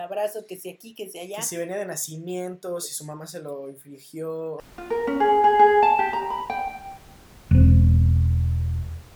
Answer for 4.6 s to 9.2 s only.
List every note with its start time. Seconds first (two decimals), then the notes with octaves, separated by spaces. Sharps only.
4.78 F4
4.90 A#4
5.07 C#4
5.20 G#4
5.44 G#4
5.59 G#4
5.83 A5
5.99 G4
6.13 A#5
6.30 B5
6.50 G5
7.51 E1 C4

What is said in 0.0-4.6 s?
abrazo, que si aquí, que si allá. Que si venía de nacimiento, si su mamá se lo infligió.